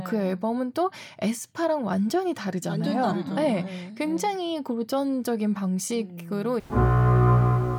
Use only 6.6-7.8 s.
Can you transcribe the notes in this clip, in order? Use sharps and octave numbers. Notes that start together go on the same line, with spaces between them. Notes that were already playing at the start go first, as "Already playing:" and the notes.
B1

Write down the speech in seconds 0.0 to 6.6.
그 앨범은 또 에스파랑 완전히 다르잖아요. 완전 다르죠. 네. 네. 굉장히 고전적인 방식으로 음.